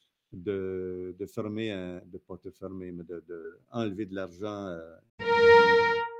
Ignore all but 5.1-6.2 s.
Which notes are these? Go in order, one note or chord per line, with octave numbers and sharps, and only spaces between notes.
A#4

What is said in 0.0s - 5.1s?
de, de fermer, un, de pas te fermer, mais de, de enlever de l'argent